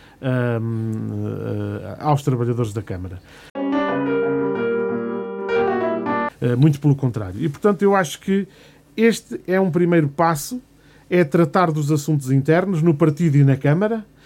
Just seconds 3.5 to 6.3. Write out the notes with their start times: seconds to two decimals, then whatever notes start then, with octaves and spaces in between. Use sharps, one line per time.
3.55 G3 C#4
3.71 G3 D4
3.88 C#3 B4
4.06 G3 A#4
4.22 C#3
4.38 G3
4.55 A#2 A#4
4.71 G3
4.89 A#2
5.06 G3
5.22 G3
5.38 G3
5.49 A#4
5.55 A#2 G4
5.67 A#2 F#4
5.81 E4
5.89 G3
6.06 A#2 D4